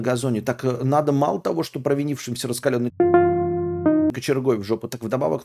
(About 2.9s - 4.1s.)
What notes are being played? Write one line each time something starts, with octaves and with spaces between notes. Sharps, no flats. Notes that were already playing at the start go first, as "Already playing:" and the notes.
F4
F4
D#4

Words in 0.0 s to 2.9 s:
газоне, так э, надо мало того, что провинившимся раскаленной